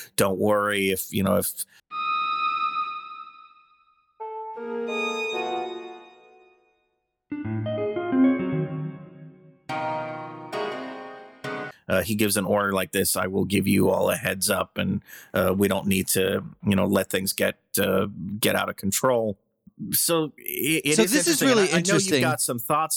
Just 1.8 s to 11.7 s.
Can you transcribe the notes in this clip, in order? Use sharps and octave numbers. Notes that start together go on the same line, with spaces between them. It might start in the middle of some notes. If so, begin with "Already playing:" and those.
D#6 E6
A4
A#3 G#4 A#4
G#3 A4 D#6
B2 F4 F#4
D4
A2
D#5
G#4
F4
C4
C#5
F#3
D#3
B2 D#3 F3 D#4 F4 G5
G3 G#3 A#3 E4 F#4 G#4
C4
D3 F3 F#3 G#3 B3 C4